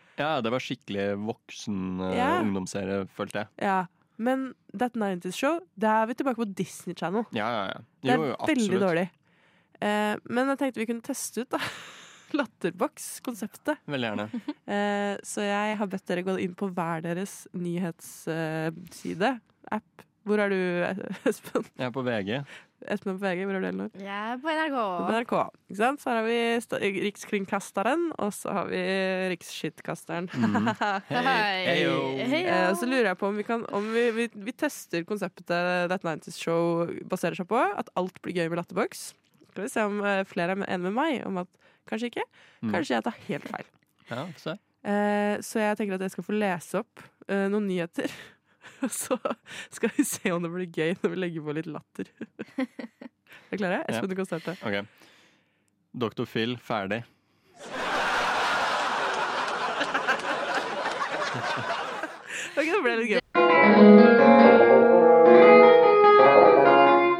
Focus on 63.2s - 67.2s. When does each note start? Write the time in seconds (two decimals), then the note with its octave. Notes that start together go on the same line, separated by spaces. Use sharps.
63.35 E3 F4
63.49 E4
63.56 C#3
63.63 G#3
63.71 A#3
63.76 E3 G#3
63.98 A#3
64.18 C#3 C4
64.39 G2 A#3
64.51 G#2
64.59 A#2
64.70 C3
64.80 E3
64.91 F3
65.01 E3
65.26 F4
65.34 G4
65.42 G#4
65.63 A#4
65.83 G#4
66.04 G#4
66.18 C3 G4
66.24 C#3 G#4
66.35 G#2
66.40 F3
66.45 E3 G4
66.56 C#3
66.65 F4
66.87 F4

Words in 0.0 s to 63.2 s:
ja, det var skikkelig voksen Ja. ungdomsserie, følte jeg. Ja. Men That 90's Show, da er vi tilbake på Disney Channel. Ja, ja, ja. Det er Jo, jo, veldig dårlig. Eh, men jeg tenkte vi kunne teste ut da Latterbox-konseptet. Veldig gjerne. Eh, så jeg har bedt dere gå inn på hver deres nyhetsside. App. Hvor er du, Espen? Jeg er på VG. Espen er på VG. Hvor er du, Elinor? Jeg er på NRK. På NRK. Ikke sant? Så her har vi Rikskringkasteren, og så har vi Riksskittkasteren. Mm. Hei. Heyo. Hey Eh, så lurer jeg på om vi kan Om vi, vi, vi tester konseptet That 90's Show baserer seg på. At alt blir gøy med latterboks. Skal vi se om eh, flere er enige med meg om at kanskje ikke. Mm. Kanskje jeg tar helt feil. Ja, så. Eh, så jeg tenker at jeg skal få lese opp eh, noen nyheter. Og så skal vi se om det blir gøy når vi legger på litt latter. Er du klare? Espen, Ja. du kan starte. Ok. Dr. Phil, ferdig. Ok, det ble litt gøy.